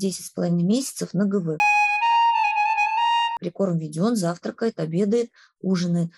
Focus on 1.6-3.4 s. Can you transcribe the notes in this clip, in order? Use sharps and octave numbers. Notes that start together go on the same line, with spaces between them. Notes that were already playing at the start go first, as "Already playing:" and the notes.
Already playing: G#5
A#5
A5
G#5
G#5
A5
G#5
A5
A#5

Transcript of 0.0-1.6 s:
10,5 месяцев на ГВ.